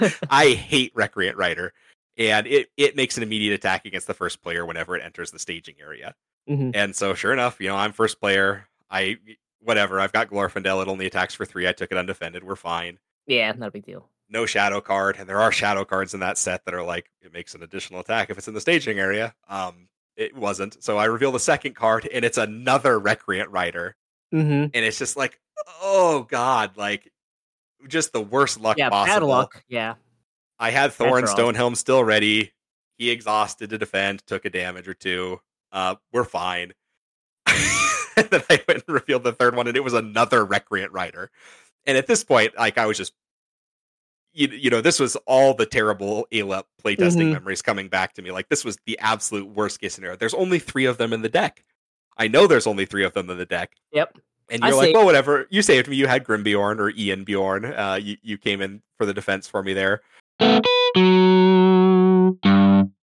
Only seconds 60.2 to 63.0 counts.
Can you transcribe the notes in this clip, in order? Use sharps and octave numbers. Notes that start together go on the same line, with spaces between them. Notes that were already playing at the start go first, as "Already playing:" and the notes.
A3 B3
B4
F#3
G2